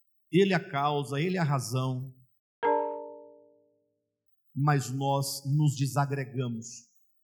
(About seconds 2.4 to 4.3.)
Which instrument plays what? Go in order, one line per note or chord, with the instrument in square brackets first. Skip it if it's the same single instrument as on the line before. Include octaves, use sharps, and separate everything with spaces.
[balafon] D4 G#4 A#4 [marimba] D5 A5 A#5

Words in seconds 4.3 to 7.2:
mas nós nos desagregamos,